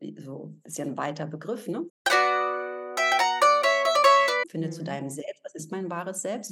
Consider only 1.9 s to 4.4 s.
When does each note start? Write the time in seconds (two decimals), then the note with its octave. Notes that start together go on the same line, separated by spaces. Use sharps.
2.06 G5
2.10 B3 F#4 D5 F#5
2.97 E5 G5
3.12 G5
3.19 F#5 A#5
3.42 D5 F#5
3.63 C#5 E5
3.85 E5
3.95 D5
4.04 C#5 E5
4.28 B4 D5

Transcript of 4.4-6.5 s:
Finde mhm. zu deinem Selbst, was ist mein wahres Selbst?